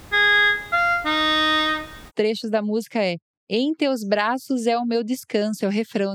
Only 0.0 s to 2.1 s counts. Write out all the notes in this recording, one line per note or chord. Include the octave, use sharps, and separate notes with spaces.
G#4
F5
D#4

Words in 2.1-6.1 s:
trechos da música é em teus braços é o meu descanso, é o refrão,